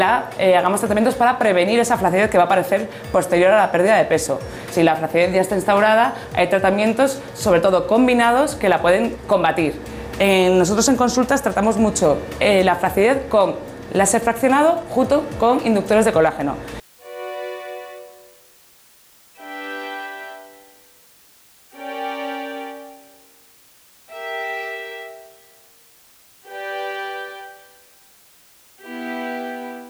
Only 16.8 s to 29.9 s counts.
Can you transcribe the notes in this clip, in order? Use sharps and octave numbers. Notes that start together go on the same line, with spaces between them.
F#4 B4 D5
D4 G4 B4 E5 G5
C#4 G4 A#4 D5 G5
G4 A#4 E5
G4 B4 D5 G5
B3 E4 G4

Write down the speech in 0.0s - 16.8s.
eh, hagamos tratamientos para prevenir esa flacidez que va a aparecer posterior a la pérdida de peso. Si la flacidez ya está instaurada, hay tratamientos, sobre todo combinados, que la pueden combatir. nosotros en consultas tratamos mucho eh, la flacidez con láser fraccionado junto con inductores de colágeno.